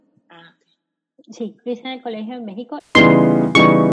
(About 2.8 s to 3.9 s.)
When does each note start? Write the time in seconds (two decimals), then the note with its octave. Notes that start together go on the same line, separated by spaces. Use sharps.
2.95 C#3 E3 G3 B3 D#4 C6
3.55 C#3 E3 G3 B3 D#4 C#6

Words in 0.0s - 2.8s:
Ah, Sí, lo hice en el Colegio de México.